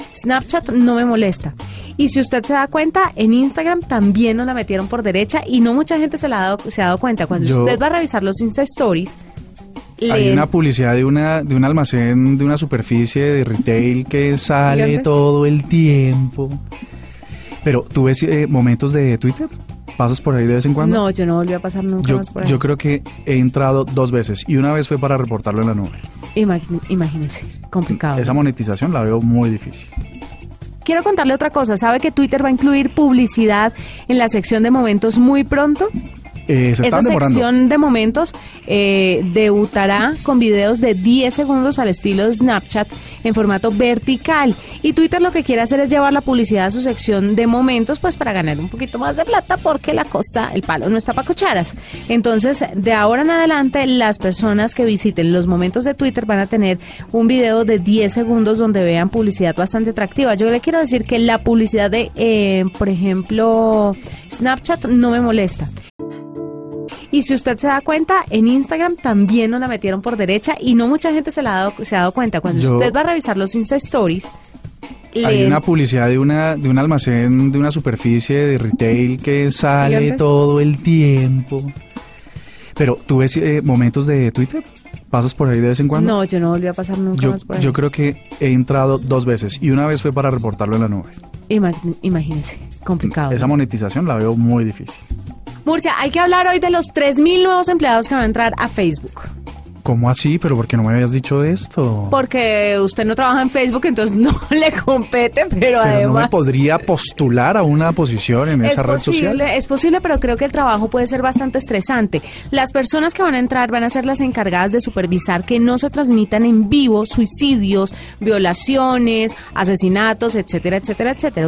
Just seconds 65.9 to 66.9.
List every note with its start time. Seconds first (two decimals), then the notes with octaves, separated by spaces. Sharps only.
65.99 D3 A3 E4
66.35 D3 A3 E4
66.71 D3 A3 E4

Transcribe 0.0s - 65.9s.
Snapchat no me molesta. Y si usted se da cuenta, en Instagram también nos la metieron por derecha y no mucha gente se, la ha, dado, se ha dado cuenta. Cuando Yo- usted va a revisar los Insta Stories, Hay una publicidad de una de un almacén, de una superficie de retail que sale Dígame. todo el tiempo. Pero tú ves eh, momentos de Twitter, pasas por ahí de vez en cuando. No, yo no volví a pasar nunca yo, más por ahí. yo creo que he entrado dos veces y una vez fue para reportarlo en la nube. Imagínese, complicado. Esa monetización la veo muy difícil. Quiero contarle otra cosa. ¿Sabe que Twitter va a incluir publicidad en la sección de momentos muy pronto? Eh, se Esa demorando. sección de momentos eh, debutará con videos de 10 segundos al estilo de Snapchat en formato vertical. Y Twitter lo que quiere hacer es llevar la publicidad a su sección de momentos, pues para ganar un poquito más de plata, porque la cosa, el palo no está para cucharas. Entonces, de ahora en adelante, las personas que visiten los momentos de Twitter van a tener un video de 10 segundos donde vean publicidad bastante atractiva. Yo le quiero decir que la publicidad de, eh, por ejemplo, Snapchat no me molesta.